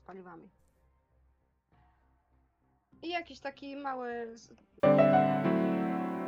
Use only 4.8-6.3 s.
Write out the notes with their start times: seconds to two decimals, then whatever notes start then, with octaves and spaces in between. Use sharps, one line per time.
4.83 D3 G3 C4 D5
4.98 E5
5.13 F#5
5.44 F#3 A3 C4 E4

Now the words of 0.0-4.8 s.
paliwami. I jakiś taki mały, z-